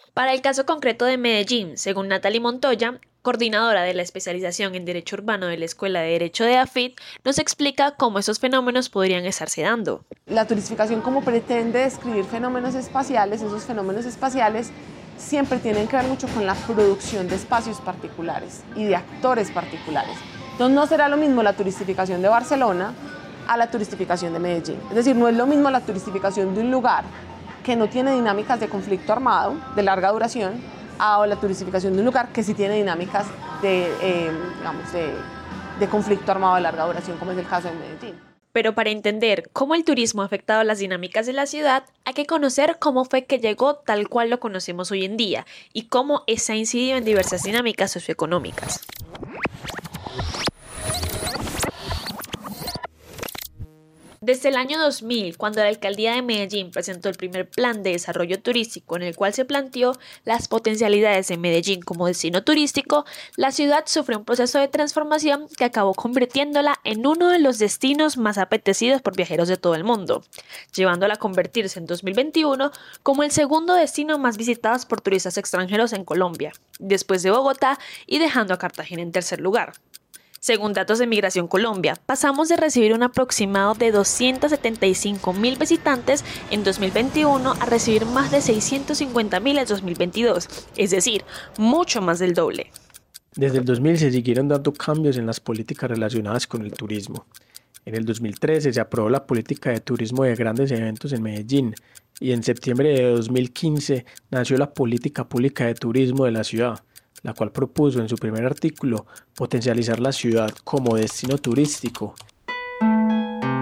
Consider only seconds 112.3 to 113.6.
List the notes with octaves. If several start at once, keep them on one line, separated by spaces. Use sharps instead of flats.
B4
A3
G#5
C3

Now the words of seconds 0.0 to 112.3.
Para el caso concreto de Medellín, según Natalie Montoya, coordinadora de la especialización en Derecho Urbano de la Escuela de Derecho de AFIT, nos explica cómo esos fenómenos podrían estarse dando. La turistificación como pretende describir fenómenos espaciales, esos fenómenos espaciales siempre tienen que ver mucho con la producción de espacios particulares y de actores particulares. Entonces no será lo mismo la turistificación de Barcelona a la turistificación de Medellín. Es decir, no es lo mismo la turistificación de un lugar que no tiene dinámicas de conflicto armado de larga duración a la turistificación de un lugar que sí tiene dinámicas de, eh, digamos, de, de conflicto armado de larga duración, como es el caso de Medellín. Pero para entender cómo el turismo ha afectado las dinámicas de la ciudad, hay que conocer cómo fue que llegó tal cual lo conocemos hoy en día y cómo esa ha incidido en diversas dinámicas socioeconómicas. Desde el año 2000, cuando la alcaldía de Medellín presentó el primer plan de desarrollo turístico en el cual se planteó las potencialidades de Medellín como destino turístico, la ciudad sufrió un proceso de transformación que acabó convirtiéndola en uno de los destinos más apetecidos por viajeros de todo el mundo, llevándola a convertirse en 2021 como el segundo destino más visitado por turistas extranjeros en Colombia, después de Bogotá y dejando a Cartagena en tercer lugar. Según datos de Migración Colombia, pasamos de recibir un aproximado de 275 mil visitantes en 2021 a recibir más de 650 mil en 2022, es decir, mucho más del doble. Desde el 2000 se siguieron dando cambios en las políticas relacionadas con el turismo. En el 2013 se aprobó la política de turismo de grandes eventos en Medellín y en septiembre de 2015 nació la política pública de turismo de la ciudad la cual propuso en su primer artículo potencializar la ciudad como destino turístico,